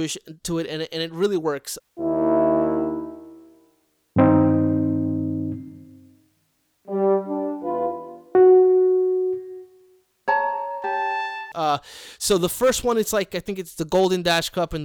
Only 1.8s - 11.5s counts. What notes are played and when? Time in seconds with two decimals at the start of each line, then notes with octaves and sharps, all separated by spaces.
2.00 D#2 D#3 E4
4.16 G2 D#3 C4 D#4
6.88 G3
7.27 D4
7.63 E2 F4 B4
8.35 F#4
10.28 C#5 A5 A#5
10.84 G4 A5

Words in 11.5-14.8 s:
Uh so the first one it's like i think it's the golden dash cup and